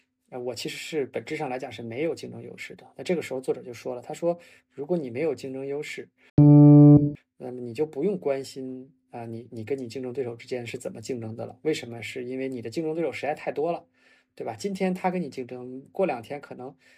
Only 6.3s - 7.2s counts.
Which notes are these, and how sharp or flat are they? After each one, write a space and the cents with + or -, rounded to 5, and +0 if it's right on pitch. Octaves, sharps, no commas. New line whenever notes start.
D3 -5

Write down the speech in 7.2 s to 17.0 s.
那么你就不用关心啊，你你跟你竞争对手之间是怎么竞争的了。为什么？是因为你的竞争对手实在太多了，对吧？今天他跟你竞争，过两天可能。